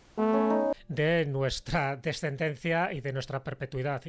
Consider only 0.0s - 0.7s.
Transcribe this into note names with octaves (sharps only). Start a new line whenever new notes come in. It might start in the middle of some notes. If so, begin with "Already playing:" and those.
A3 B3
C#4
D#4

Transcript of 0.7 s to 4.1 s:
de nuestra descendencia y de nuestra perpetuidad.